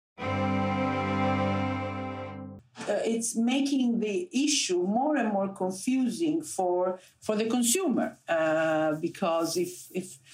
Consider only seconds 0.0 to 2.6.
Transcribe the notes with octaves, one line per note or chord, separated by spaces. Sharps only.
G2 D3 G3 C4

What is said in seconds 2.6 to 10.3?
uh, it's making the issue more and more confusing for for the consumer uh, because if if